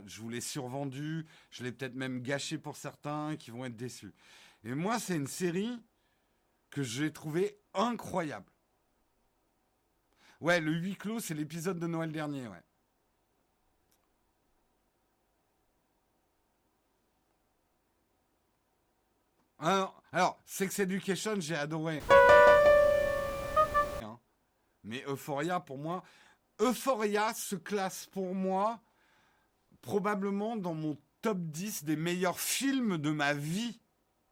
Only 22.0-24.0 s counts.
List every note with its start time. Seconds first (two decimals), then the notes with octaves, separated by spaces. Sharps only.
22.10 B4 C#5
22.29 D5
22.47 D5
22.66 D5
23.57 D#5
23.75 D5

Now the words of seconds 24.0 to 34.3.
Hein. Mais Euphoria, pour moi, Euphoria se classe pour moi probablement dans mon top 10 des meilleurs films de ma vie.